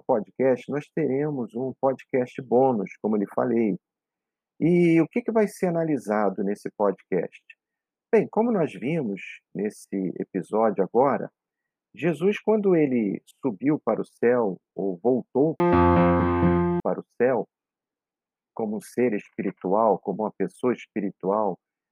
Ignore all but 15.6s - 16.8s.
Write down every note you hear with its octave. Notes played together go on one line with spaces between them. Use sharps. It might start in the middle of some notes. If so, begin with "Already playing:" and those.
Already playing: F3 C5
F2
F2
F3
F3